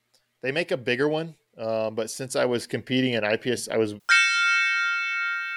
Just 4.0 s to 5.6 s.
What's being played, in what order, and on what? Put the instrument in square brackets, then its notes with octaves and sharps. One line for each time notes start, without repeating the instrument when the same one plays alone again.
[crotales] F6 G6 A#6 C#7 E7